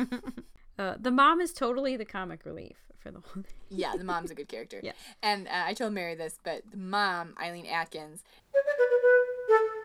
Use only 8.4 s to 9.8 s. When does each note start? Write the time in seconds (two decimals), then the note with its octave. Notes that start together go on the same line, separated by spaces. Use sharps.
8.54 C#5
8.66 D5
8.78 B4
8.90 B4
9.01 B4
9.48 A4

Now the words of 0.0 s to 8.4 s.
uh, the mom is totally the comic relief for the whole thing. Yeah, the mom's a good character. Yeah. And uh, I told Mary this, but the mom, Eileen Atkins,